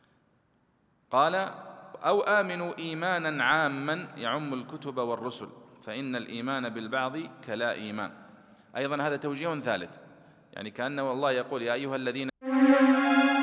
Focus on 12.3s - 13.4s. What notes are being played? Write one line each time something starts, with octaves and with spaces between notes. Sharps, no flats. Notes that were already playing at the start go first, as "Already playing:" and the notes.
C4 C#4
F5 G#5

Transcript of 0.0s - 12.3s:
قال أو آمنوا إيمانا عاما يعم الكتب والرسل فإن الإيمان بالبعض كلا إيمان. أيضا هذا توجيه ثالث يعني كأنه الله يقول يا أيها الذين